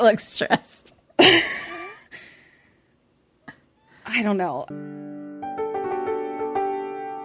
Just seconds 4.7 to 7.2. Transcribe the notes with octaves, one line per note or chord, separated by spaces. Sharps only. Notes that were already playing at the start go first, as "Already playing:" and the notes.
Already playing: D3 G3
G5
A4
G4
F#4
G4
A4
A4
G4